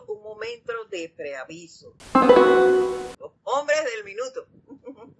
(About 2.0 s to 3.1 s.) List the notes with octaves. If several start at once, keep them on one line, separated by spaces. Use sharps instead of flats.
C4
B3
B4
F#4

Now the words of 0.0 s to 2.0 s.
un momento de preaviso.